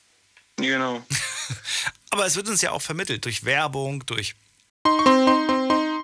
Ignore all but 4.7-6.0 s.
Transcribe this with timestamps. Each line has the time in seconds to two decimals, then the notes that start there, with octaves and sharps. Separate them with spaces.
4.85 D#4 C6
4.99 C#6
5.06 C4 C6
5.27 D#4 C6
5.49 C4 C6
5.70 D#4 C6